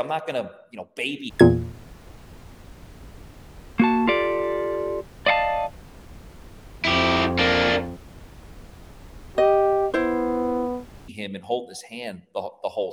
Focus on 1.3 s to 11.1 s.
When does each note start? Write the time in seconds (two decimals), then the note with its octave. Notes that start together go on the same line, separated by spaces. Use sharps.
1.39 E2 A#2 G#6
3.79 A#3 F#4 A5
4.07 F4 G4 A4 D5
5.26 D5 D#5 F5 F#5 A5
6.85 F2 E4 G4
7.39 A#3 D4
9.38 G4 D#5
9.94 B3 E4 C5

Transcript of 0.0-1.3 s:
I'm not going to, you know, baby